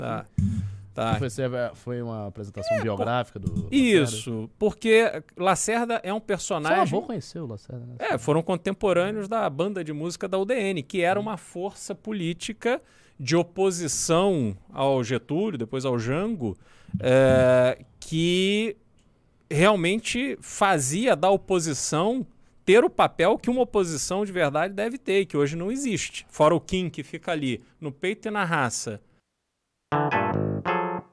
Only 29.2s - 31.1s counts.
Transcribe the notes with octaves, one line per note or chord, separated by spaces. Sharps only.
D3 E3
G2 A#2 A3 A4 B4 G#5
G#1
F3 F#3 G#4 A4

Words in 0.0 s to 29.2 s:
Tá. Tá. Foi, ser- foi uma apresentação biográfica do Lacerda. Isso, porque Lacerda é um Seu personagem. avô conheceu o Lacerda, né? É, foram contemporâneos da banda de música da UDN, que era uma força política de oposição ao Getúlio, depois ao Jango, é, que realmente fazia da oposição ter o papel que uma oposição de verdade deve ter, e que hoje não existe. Fora o Kim, que fica ali no peito e na raça,